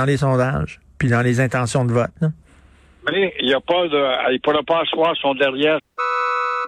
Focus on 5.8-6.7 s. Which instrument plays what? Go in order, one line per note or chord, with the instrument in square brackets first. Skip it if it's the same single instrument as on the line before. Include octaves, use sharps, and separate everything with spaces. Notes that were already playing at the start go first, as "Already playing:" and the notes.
[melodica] B4 C#6 D#6 E6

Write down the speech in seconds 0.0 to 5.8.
les sondages, puis dans les intentions de vote. Mais il n'y a pas de, il pourra pas asseoir son derrière